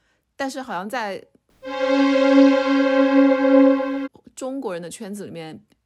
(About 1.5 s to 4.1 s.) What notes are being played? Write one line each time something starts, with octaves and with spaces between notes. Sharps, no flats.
C#4 C5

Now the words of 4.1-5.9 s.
中国人的圈子里面，